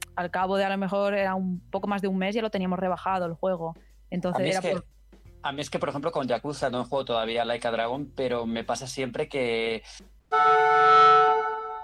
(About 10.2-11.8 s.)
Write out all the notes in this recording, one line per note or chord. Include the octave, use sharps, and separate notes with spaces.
A4 F#5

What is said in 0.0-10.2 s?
al cabo de a lo mejor era un poco más de un mes ya lo teníamos rebajado el juego. A Entonces mí, es era que, por- a mí es que, por ejemplo, con Yakuza no he jugado todavía Like a Dragon, pero me pasa siempre que,